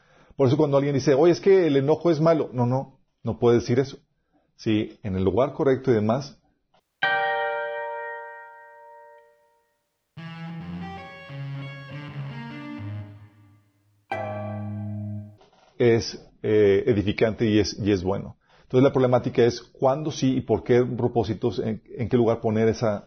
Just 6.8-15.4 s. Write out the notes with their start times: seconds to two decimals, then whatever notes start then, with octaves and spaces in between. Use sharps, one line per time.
7.03 A#4 D5 G5
10.17 E3
10.60 F2
10.82 G4
10.98 C#5
11.29 C#3
11.62 C#5
11.92 D3
12.09 C#2
12.31 A#3
12.51 D4
12.78 G#2
14.12 G#2 E5 G5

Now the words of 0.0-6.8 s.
Por eso cuando alguien dice, oye, es que el enojo es malo. No, no, no puede decir eso. Sí, en el lugar correcto y demás